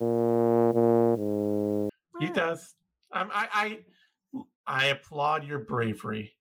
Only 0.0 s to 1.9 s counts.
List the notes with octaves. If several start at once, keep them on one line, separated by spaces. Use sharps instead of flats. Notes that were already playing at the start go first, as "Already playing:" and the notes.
Already playing: A#2
A#2
G#2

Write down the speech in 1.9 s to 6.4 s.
He Yeah. does. Um, I, I I applaud your bravery.